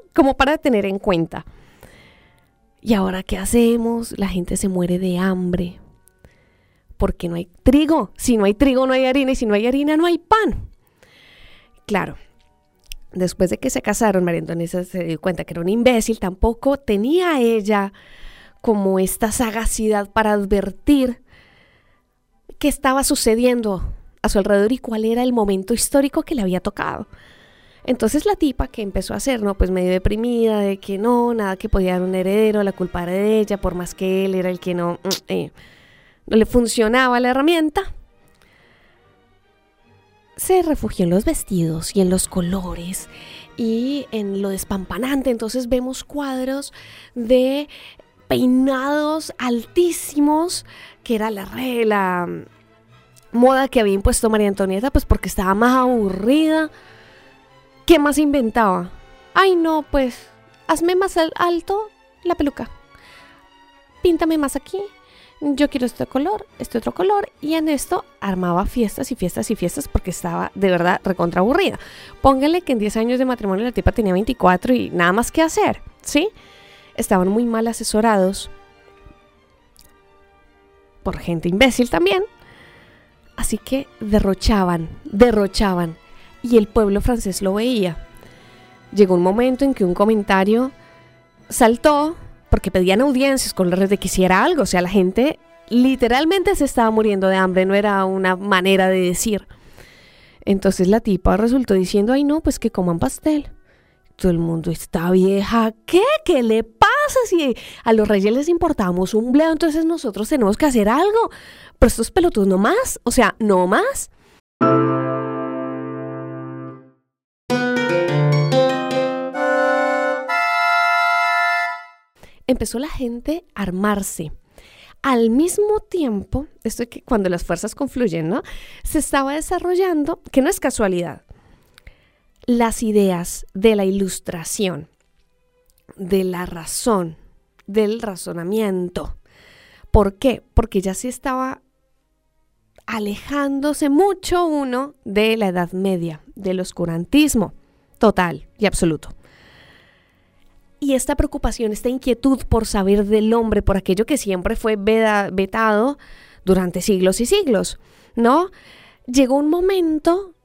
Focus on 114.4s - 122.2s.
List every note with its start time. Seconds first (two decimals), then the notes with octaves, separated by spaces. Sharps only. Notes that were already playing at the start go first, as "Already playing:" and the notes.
114.61 C3 E4 A4 E6
117.50 B3
117.76 A#4
117.89 F3
118.08 D3
118.32 C#6
118.52 C4
118.69 D#5
118.91 C4
119.34 C4 D4 F#5
120.29 F5 A5 B5 E6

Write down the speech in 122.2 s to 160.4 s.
Empezó la gente a armarse. Al mismo tiempo, esto es que cuando las fuerzas confluyen, ¿no? Se estaba desarrollando, que no es casualidad, las ideas de la ilustración, de la razón, del razonamiento. ¿Por qué? Porque ya se estaba alejándose mucho uno de la Edad Media, del oscurantismo total y absoluto. Y esta preocupación, esta inquietud por saber del hombre, por aquello que siempre fue vetado durante siglos y siglos, ¿no? Llegó un momento